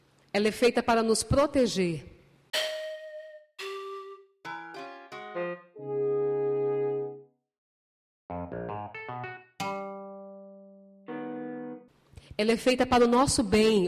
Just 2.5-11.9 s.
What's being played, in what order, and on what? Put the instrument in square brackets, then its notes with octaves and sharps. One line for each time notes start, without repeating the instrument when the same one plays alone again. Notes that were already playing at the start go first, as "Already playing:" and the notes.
[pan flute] D#5
G4
[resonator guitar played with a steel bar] E3 A#4
C#4 F4 G4
G#3 F#4
[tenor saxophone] F3
[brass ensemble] C#3 B3 D#4 G#4
[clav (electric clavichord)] F2
A#1
G#2
A4
B2
F#4
[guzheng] G3
[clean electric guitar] D#3 B3